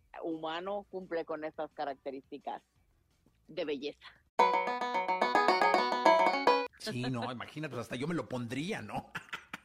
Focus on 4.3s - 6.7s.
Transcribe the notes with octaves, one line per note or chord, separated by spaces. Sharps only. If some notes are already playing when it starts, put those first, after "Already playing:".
F#3 B4
F#3
B3
B3
F#3
F#3
B3 F#4
B3 G#4
F#3 F#4
F#3 G#4
B3 F#4
B3
F#3 E4
F#3
F#4
C#4
C#4 B4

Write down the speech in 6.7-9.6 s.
Sí, no, imagínate, pues hasta yo me lo pondría, ¿no?